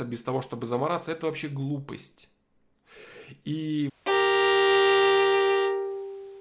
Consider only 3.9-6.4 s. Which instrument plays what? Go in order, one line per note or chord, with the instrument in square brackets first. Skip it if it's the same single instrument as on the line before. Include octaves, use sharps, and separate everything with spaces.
[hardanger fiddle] G4 A#4